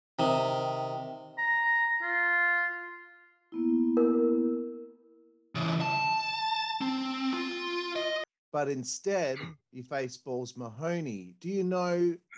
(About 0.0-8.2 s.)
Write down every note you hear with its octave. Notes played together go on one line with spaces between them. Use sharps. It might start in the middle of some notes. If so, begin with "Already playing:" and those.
C3 D#3
A#5
F4
A#3 B3 E4
A#4
C#3 E3
A5
C4
F4
D#5